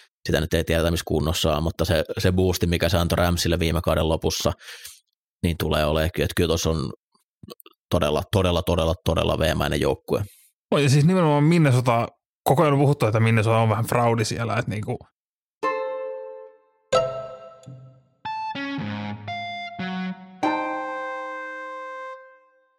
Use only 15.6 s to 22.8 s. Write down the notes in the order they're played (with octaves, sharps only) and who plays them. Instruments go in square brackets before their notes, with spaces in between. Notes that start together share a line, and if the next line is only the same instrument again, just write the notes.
[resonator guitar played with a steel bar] A4 C5
[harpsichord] C5 E5 A#5
[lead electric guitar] A5
C#4
D#2 G#2
F5
F#3
[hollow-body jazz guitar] D#4 A5 [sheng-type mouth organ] C5 [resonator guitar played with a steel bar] G5